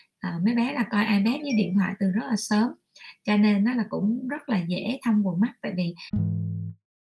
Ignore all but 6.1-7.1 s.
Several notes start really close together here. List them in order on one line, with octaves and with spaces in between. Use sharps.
G#3 G#2 E3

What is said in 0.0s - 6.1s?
uh, mấy bé là coi iPad với điện thoại từ rất là sớm cho nên nó là cũng rất là dễ thâm quần mắt tại vì